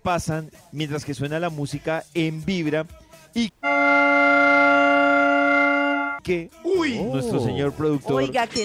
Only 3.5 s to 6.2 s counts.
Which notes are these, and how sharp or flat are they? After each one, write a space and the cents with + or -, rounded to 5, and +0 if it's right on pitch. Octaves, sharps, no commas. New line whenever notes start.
C#4 +45 F5 -5